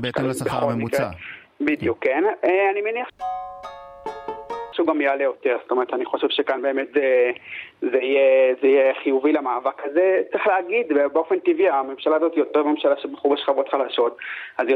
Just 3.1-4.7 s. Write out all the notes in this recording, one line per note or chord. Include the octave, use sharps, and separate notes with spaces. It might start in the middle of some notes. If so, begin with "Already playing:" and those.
C#5 F#5 C6 D#6
C#5 F5 A5 D#6
A4 C#5 F5 A5 D#6
A4
A#4 C#5 F5 A5 D#6